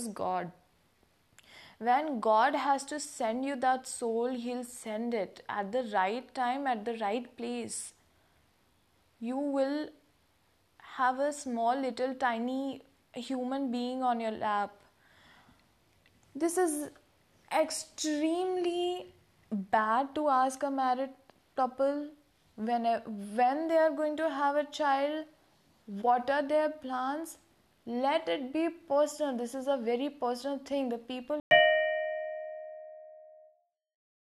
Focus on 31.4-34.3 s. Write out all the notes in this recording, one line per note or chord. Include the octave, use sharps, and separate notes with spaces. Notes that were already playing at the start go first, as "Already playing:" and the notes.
D#5 F5 A#6 D7 F#7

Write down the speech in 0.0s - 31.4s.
is god when god has to send you that soul he'll send it at the right time at the right place. You will have a small little tiny human being on your lap. This is extremely bad to ask a married couple when, when they are going to have a child, what are their plans? Let it be personal. This is a very personal thing. The people